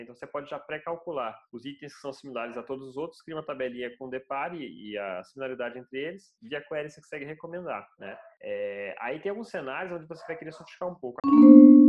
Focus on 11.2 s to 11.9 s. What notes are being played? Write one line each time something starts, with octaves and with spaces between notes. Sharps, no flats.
A#3 B3 C#4 D4 C5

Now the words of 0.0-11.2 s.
Então, você pode já pré-calcular os itens que são similares a todos os outros, cria uma tabelinha com o depare e a similaridade entre eles, via query você consegue recomendar, né? É, aí tem alguns cenários onde você vai querer sofisticar um pouco.